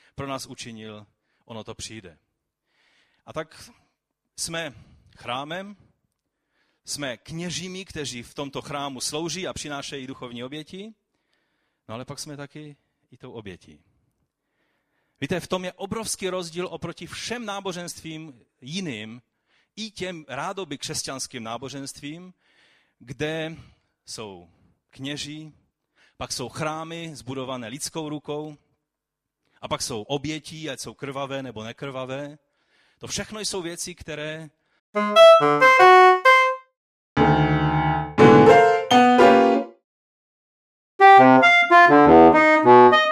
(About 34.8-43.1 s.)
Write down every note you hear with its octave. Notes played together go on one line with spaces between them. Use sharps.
G#3
E5
D3
C5
F#4
C5
D2 D#3
G#2 B2 D3 E3 A3
A4 A#4 C5 F5
B3 G7
A#3 C#4 F4 G4 B4
G4
C3
F5
F4
D3
E2
D#4
B2
D#5